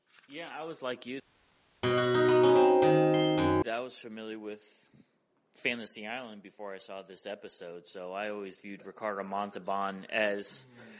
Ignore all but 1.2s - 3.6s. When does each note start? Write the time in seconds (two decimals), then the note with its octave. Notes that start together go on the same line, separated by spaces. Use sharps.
1.83 B2
1.98 F#4
2.14 D#4
2.28 B3
2.43 C#4
2.55 C4
2.82 D#3
3.14 C6
3.38 F#2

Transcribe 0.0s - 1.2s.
Yeah, I was like you.